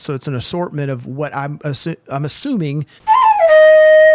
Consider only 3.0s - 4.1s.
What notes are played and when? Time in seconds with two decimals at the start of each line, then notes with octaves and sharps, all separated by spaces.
3.07 A5
3.14 C6
3.22 A5
3.31 G#5
3.40 E5
3.48 D#5